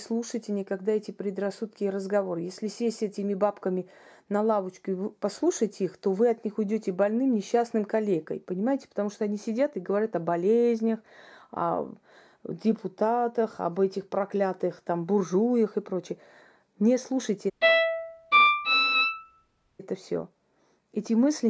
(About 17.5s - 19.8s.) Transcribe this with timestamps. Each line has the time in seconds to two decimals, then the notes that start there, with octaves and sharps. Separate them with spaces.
17.62 E5
18.32 D6
18.67 E6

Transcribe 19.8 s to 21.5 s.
это все. Эти мысли